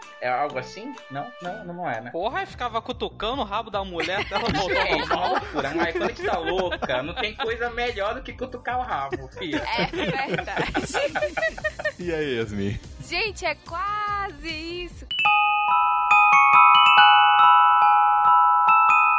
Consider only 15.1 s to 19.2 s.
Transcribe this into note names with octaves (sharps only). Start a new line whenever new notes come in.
F#7
E7
G#5 D#6 D#7
B5 E6
G#5 D#6 D#7
C#6 C#7
B5 D#6 E6 D#7
F#7
E7
G#5 F#6 F#7
B5 E6
G#5
B5 E6
A5 E6 E7
D#6 D#7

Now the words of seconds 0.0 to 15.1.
É algo assim? Não, não, não é, né? Porra, eu ficava cutucando o rabo da mulher até ela voltar Gente, uma loucura, mas quando a gente tá louca, não tem coisa melhor do que cutucar o rabo, filho. É verdade. E aí, Yasmin? Gente, é quase isso.